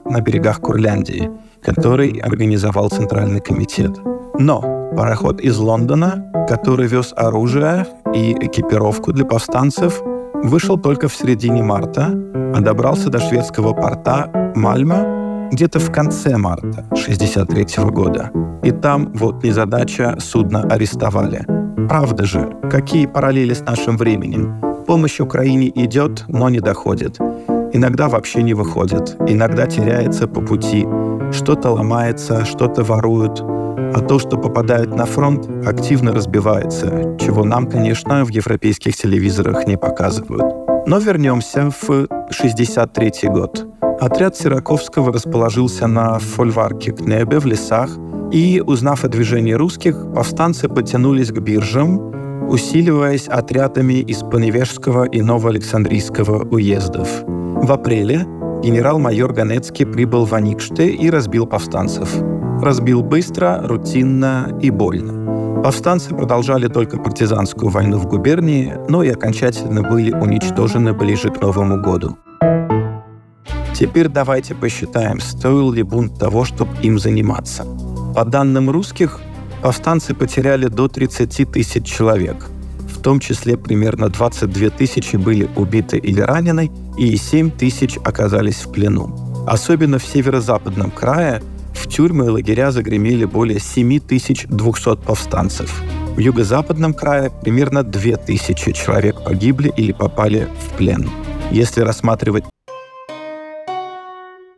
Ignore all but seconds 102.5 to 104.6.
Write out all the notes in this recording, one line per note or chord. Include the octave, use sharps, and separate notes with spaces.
C5
D#4
F#4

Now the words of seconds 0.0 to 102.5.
на берегах Курляндии, который организовал Центральный комитет. Но пароход из Лондона, который вез оружие и экипировку для повстанцев, вышел только в середине марта, а добрался до шведского порта Мальма где-то в конце марта 1963 года. И там, вот незадача, судно арестовали– Правда же, какие параллели с нашим временем? Помощь Украине идет, но не доходит. Иногда вообще не выходит, иногда теряется по пути. Что-то ломается, что-то воруют, а то, что попадает на фронт, активно разбивается, чего нам, конечно, в европейских телевизорах не показывают. Но вернемся в 63 год. Отряд Сираковского расположился на фольварке Кнебе в лесах, и, узнав о движении русских, повстанцы потянулись к биржам, усиливаясь отрядами из Поневежского и Новоалександрийского уездов. В апреле генерал-майор Ганецкий прибыл в Аникште и разбил повстанцев. Разбил быстро, рутинно и больно. Повстанцы продолжали только партизанскую войну в губернии, но и окончательно были уничтожены ближе к Новому году. Теперь давайте посчитаем, стоил ли бунт того, чтобы им заниматься. По данным русских, повстанцы потеряли до 30 тысяч человек. В том числе примерно 22 тысячи были убиты или ранены, и 7 тысяч оказались в плену. Особенно в северо-западном крае в тюрьмы и лагеря загремели более 7200 повстанцев. В юго-западном крае примерно 2000 человек погибли или попали в плен. Если рассматривать